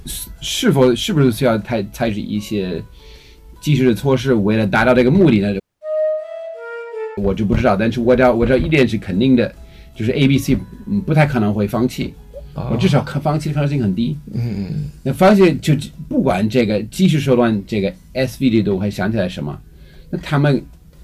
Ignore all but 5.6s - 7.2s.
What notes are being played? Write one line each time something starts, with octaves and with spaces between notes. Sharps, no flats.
D#5
E5
A#4
A4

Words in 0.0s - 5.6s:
是否是不是需要采采取一些技术的措施，为了达到这个目的呢？